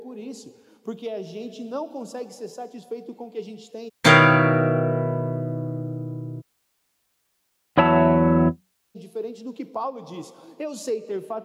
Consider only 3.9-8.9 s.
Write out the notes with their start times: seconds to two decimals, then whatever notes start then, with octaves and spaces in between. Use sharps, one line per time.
4.04 B2 D#3 E4 C#5 F5 G5
7.77 E2 F#3 E4 C#5 E5 A5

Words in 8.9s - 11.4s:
diferente do que Paulo diz. Eu sei ter,